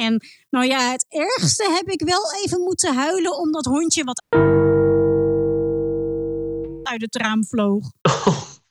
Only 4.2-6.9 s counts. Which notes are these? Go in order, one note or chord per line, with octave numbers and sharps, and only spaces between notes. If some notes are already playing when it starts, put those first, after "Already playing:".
G1 E4 A#4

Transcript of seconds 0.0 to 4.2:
En nou ja, het ergste heb ik wel even moeten huilen om dat hondje wat